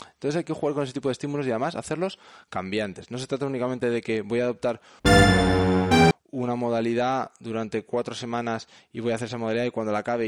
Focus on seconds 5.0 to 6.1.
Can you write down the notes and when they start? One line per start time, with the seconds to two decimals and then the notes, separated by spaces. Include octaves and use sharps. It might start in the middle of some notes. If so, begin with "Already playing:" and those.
5.05 A1 G2 F5 A6
5.28 F#2
5.91 E2 G5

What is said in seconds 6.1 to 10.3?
una modalidad durante cuatro semanas y voy a hacer esa modalidad y cuando la acabe